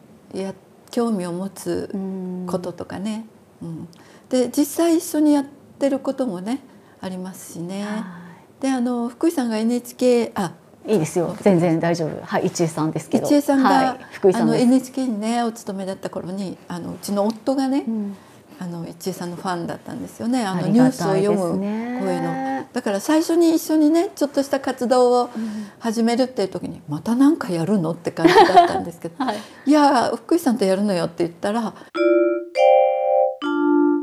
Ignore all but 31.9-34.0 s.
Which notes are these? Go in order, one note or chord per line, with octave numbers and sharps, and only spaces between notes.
E4 F4 D5
C5 D5 F5 G5
D4 F4 A5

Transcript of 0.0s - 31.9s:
や興味を持つこととかね、うん、で実際一緒にやってることもねありますしね。であの福井さんが NHK あ いいですよ。全然大丈夫。はい一恵さんですけど。一恵さんが、はい、福井さんあの NHK にねお勤めだった頃にあのうちの夫がね、うん、あの一恵さんのファンだったんですよね。あのニュースを読む声の。だから最初に一緒にねちょっとした活動を始めるっていう時に、また何かやるのって感じだったんですけど、 はい、いや福井さんとやるのよって言ったら